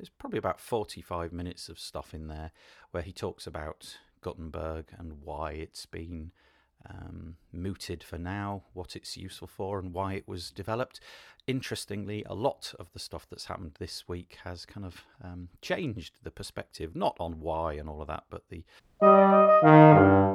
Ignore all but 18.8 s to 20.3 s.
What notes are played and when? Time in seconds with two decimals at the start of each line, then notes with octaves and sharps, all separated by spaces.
19.02 G3 D#5
19.17 D5
19.32 D#5
19.48 D#5
19.63 D#3 F5
19.93 G2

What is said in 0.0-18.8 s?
It's probably about 45 minutes of stuff in there where he talks about Gutenberg and why it's been um, mooted for now, what it's useful for, and why it was developed. Interestingly, a lot of the stuff that's happened this week has kind of um, changed the perspective, not on why and all of that, but the,